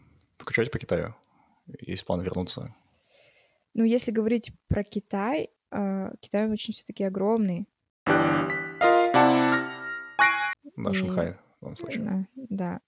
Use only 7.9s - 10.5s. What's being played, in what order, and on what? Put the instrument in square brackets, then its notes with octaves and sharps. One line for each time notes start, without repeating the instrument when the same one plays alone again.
[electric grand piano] G1 E3 D4 G4 F#6
B6
F4 A#4 D#5 F5
C3 E4 D5 F#5 A5
F6 A#6
G#5 C#6 F#6 A#6 C7 D7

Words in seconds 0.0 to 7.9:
скучаете по Китаю? Есть план вернуться? Ну, если говорить про Китай, э, Китай очень все-таки огромный.